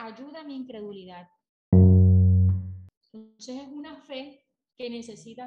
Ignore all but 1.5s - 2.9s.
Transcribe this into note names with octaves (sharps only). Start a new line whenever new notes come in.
F#2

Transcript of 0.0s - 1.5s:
ayuda mi incredulidad.